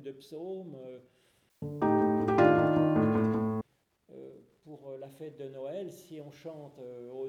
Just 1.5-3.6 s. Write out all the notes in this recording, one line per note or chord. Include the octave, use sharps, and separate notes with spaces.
D3
A2 D#4 G4
A2
A2
G4
D#3 D4 F4
D#3
D#3
A2
A2
A2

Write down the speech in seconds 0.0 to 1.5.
de psaume euh,